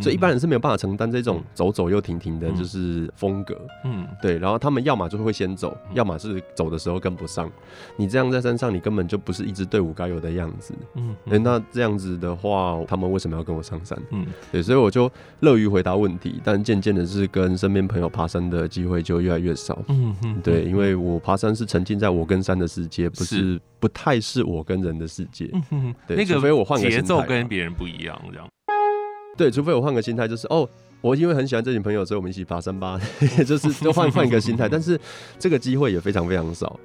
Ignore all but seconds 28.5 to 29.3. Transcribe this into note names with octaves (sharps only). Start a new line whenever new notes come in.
G#4